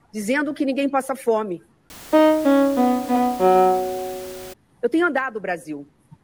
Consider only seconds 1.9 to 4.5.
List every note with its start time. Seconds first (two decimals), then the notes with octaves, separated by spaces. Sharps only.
2.13 D#4
2.45 C#4
2.77 B3
3.09 B3
3.40 F#3